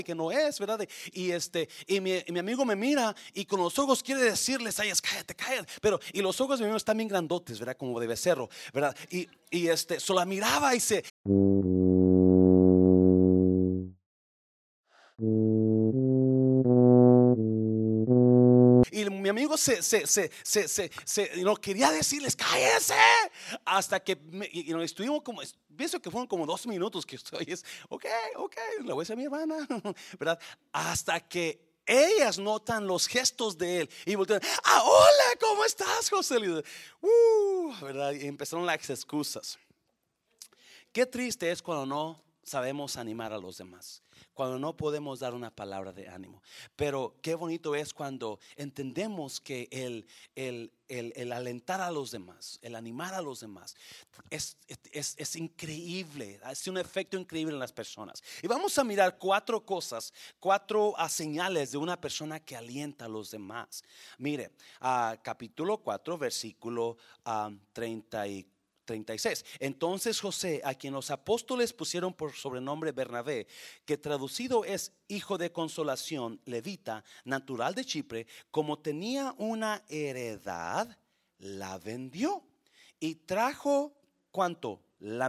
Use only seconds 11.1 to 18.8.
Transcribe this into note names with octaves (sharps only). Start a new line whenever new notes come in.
G2
F#2
A2
C3
B2
A2
B2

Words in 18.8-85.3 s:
y mi amigo se, se, se, se, se, no, quería decirles, cállense, hasta que y, estuvimos como, pienso que fueron como dos minutos que estoy, es, ok, ok, la voy a decir a mi hermana, ¿verdad? Hasta que ellas notan los gestos de él y voltean, ah, hola, ¿cómo estás, José? Uh, ¿verdad? Y empezaron las excusas. Qué triste es cuando no sabemos animar a los demás, cuando no podemos dar una palabra de ánimo. Pero qué bonito es cuando entendemos que el, el, el, alentar a los demás, el animar a los demás, es, es, es, increíble, hace un efecto increíble en las personas. Y vamos a mirar cuatro cosas, cuatro ah, señales de una persona que alienta a los demás. Mire, uh, capítulo 4, versículo 34. Ah, 36. Entonces José, a quien los apóstoles pusieron por sobrenombre Bernabé, que traducido es hijo de consolación, levita, natural de Chipre, como tenía una heredad, la vendió y trajo cuánto? La